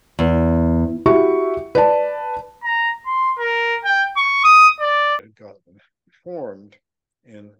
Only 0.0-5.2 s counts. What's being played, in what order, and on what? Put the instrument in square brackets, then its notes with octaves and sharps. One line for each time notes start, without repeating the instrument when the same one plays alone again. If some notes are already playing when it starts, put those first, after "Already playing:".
[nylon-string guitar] E2
[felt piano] E4 F#4 G4 E5 C#6
B4 D5 A5
[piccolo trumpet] A#5
C6
A#4
G5
C#6
D#6
D5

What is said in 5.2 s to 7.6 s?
had gotten formed in